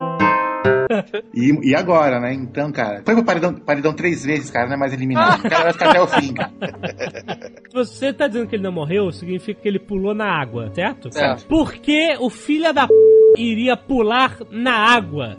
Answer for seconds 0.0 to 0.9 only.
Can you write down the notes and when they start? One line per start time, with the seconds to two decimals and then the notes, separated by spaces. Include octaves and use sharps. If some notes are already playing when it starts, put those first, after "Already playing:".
Already playing: E3 C4
0.20 D#4 A4 C5
0.65 C3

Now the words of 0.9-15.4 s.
e, e agora, né? Então, cara, foi pro paredão, paredão três vezes, cara, não é mais eliminado. O cara vai ficar até o fim, cara. Se você tá dizendo que ele não morreu, significa que ele pulou na água, certo? Certo. Por que o filho da p... iria pular na água?